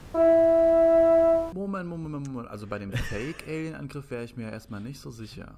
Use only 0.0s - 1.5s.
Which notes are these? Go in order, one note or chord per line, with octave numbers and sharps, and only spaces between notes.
E4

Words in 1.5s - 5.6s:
Moment, Moment, Moment. Also bei dem Fake-Alien-Angriff wäre ich mir erstmal nicht so sicher.